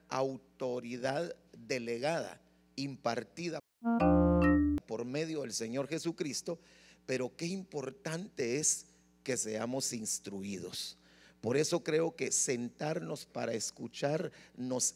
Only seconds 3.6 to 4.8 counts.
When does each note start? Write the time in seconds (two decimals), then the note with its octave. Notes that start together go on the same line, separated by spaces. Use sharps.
3.84 A#3
4.00 D#2 F3 D4 D#5
4.42 D4 E6 A#6